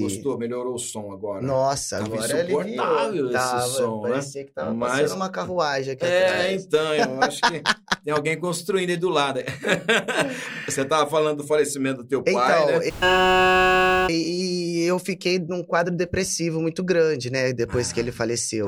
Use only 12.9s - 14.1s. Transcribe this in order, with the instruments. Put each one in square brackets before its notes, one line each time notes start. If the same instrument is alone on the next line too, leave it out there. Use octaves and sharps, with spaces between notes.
[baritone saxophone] F#3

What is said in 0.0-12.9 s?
Gostou? Melhorou o som agora. Nossa, Tava agora ele insuportável esse tava, som, né? parecia que tava Mas- passando uma carruagem aqui É, atrás. então, eu acho que tem alguém construindo aí do lado. Você tava falando do falecimento do teu pai, Então, né?